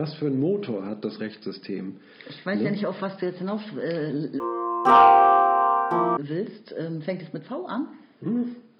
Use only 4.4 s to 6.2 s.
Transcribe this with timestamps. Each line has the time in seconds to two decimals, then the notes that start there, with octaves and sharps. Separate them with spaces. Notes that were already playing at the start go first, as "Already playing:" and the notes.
Already playing: A#3 F4 C5
4.85 C4 G4 A#4 F5
5.91 F3 A#3 E4